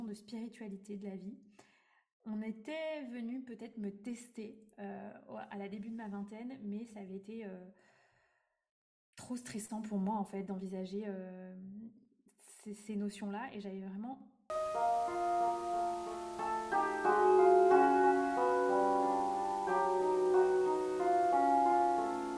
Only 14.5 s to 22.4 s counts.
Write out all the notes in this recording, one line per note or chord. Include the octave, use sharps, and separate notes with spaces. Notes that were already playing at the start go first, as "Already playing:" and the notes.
Already playing: D#5
A#3
F4
A#3
A3
A3
A3 A4
D#4 G4
G#3 F#4
F4
C#4 F#4
C#4
B3
G3
D4
D4
F#3 G4
D#4
D#4 F#4
D#4
F4
C#4
F4
A3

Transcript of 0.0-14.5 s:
de spiritualité de la vie. On était venu peut-être me tester euh, à la début de ma vingtaine, mais ça avait été euh, trop stressant pour moi en fait d'envisager ces, notions-là, et j'avais vraiment